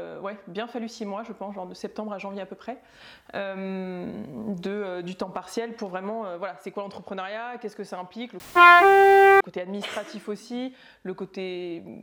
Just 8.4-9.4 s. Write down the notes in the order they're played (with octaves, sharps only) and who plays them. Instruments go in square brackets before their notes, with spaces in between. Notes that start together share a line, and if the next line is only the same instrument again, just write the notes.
[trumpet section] F4
G4